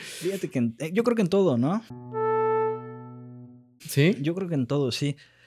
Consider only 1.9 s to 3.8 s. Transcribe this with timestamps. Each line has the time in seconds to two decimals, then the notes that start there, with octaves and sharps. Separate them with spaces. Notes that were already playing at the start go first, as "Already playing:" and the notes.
Already playing: B2
2.14 A4